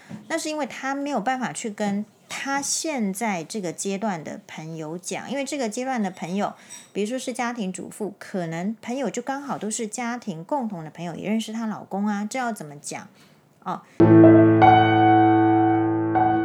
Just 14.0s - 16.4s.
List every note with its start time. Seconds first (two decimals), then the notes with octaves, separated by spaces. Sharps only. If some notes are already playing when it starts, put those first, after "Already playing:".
Already playing: A2 E3 A3
14.24 E5
14.62 F#5
16.15 F#5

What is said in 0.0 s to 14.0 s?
那是因为他没有办法去跟他现在这个阶段的朋友讲，因为这个阶段的朋友，比如说是家庭主妇，可能朋友就刚好都是家庭共同的朋友，也认识她老公啊，这要怎么讲？哦，